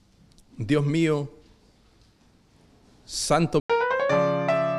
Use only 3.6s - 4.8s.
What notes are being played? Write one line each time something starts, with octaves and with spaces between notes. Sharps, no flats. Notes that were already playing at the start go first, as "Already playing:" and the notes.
A#4
B4
C5
C#5
C#3 F3 D5
E5